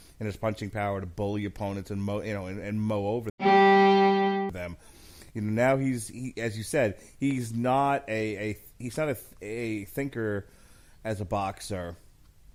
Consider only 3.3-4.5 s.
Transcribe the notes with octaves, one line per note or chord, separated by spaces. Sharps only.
G3 G4